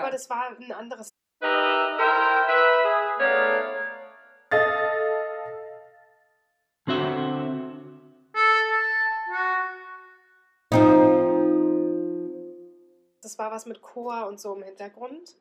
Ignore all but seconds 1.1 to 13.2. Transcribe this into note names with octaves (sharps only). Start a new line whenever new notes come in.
D#4 G4 A#4 B4 D#5 E5
E4 A#4 C5 E5 G5
B4 E5
G#4
A3 B3 D#4 C#5 D5 F5
A4 D#5 F5 A6
D3 C4 F#4 E5
A4
A5
F#4
F3 C4 D#4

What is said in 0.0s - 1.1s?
aber das war ein anderes.